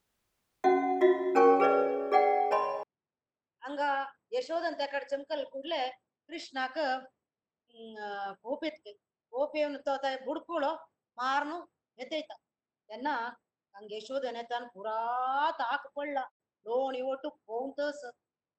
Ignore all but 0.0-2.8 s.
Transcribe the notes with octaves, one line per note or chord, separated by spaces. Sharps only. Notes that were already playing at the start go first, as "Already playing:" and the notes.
C#4 F#4 E5 F#5
F4 F#4 D#5 F5
C#4 A#4 C#5 G5 G#5 C#6
G#4 B4 C#5 D5 E5
G#4 D5 F#5 G5
C#5 D#5 G#5 B5 C6